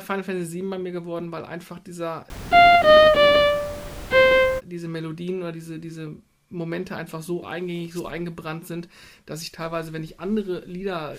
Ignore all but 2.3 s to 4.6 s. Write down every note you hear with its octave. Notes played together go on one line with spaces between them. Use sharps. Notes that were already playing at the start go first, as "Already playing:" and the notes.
F5
D#5
D5
C5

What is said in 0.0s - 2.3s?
Final Fantasy 7 bei mir geworden, weil einfach dieser,